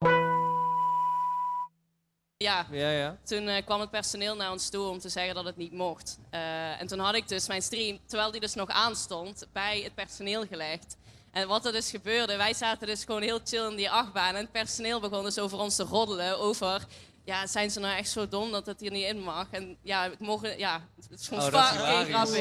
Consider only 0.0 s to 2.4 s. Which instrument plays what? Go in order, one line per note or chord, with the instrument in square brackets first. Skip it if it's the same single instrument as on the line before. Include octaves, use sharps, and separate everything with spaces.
[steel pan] E3 B4 [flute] B5